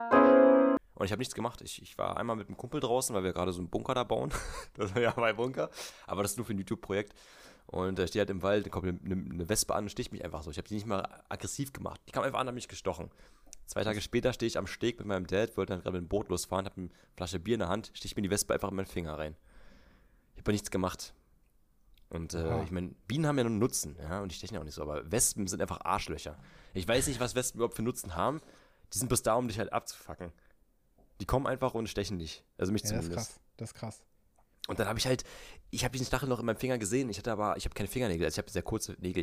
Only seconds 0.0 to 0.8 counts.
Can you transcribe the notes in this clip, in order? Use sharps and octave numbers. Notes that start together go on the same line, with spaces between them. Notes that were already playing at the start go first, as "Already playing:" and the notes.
Already playing: A#3
B3 C#4 E4 G#4 C5